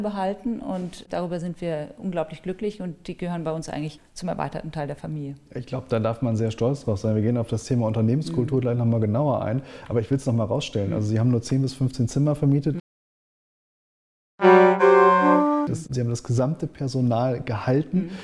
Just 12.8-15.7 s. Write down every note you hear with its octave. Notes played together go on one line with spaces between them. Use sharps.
F#3 G3 F#4
F#3 G4 C5
D4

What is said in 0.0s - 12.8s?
behalten und darüber darüber sind wir unglaublich glücklich und die gehören bei uns eigentlich zum erweiterten Teil der Familie. Ich glaube, da darf man sehr stolz drauf sein. Wir gehen auf das Thema Unternehmenskultur mhm. gleich nochmal genauer ein. Aber ich will es nochmal rausstellen. Also Sie haben nur 10 bis 15 Zimmer vermietet.